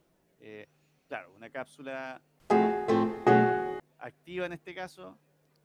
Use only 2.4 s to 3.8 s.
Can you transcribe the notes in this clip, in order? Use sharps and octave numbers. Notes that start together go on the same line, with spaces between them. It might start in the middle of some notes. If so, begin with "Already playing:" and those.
A2 F3 A3 C4 F#4 G#4
A2 F3 A3 C4
B2 F#3 A3 C#4 F#4 G#4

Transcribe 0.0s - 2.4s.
Eh, claro, una cápsula